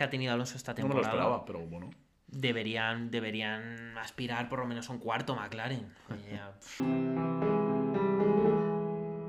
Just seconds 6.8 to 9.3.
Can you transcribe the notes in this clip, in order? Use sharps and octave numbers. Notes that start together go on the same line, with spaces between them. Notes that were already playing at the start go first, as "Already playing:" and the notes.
Already playing: C3 E3 C4
C3
E3
E3 G#3
C3
C3 G3
E3 G#3
A3
E3 G#3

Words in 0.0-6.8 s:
que ha tenido Alonso esta temporada... No me lo esperaba, pero bueno deberían, deberían aspirar por lo menos a un cuarto McLaren.